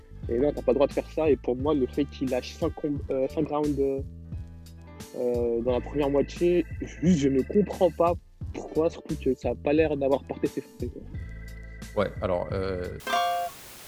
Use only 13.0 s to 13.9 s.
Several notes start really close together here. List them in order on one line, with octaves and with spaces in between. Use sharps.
C5 D6 F5 C#6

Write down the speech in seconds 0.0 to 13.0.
Et non, t'as pas le droit de faire ça. Et pour moi, le fait qu'il lâche 5, euh, rounds euh, dans la première moitié, juste je ne comprends pas pourquoi, surtout que ça a pas l'air d'avoir porté ses fruits. Ouais, alors euh,